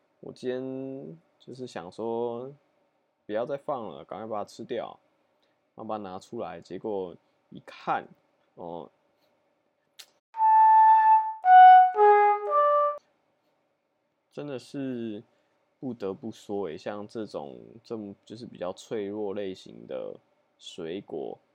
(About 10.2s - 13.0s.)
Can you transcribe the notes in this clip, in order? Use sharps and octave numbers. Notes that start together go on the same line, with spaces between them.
A5
F#5
G#4
D5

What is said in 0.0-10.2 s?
我今天就是想说，不要再放了，赶快把它吃掉。然后把它拿出来，结果一看，哦，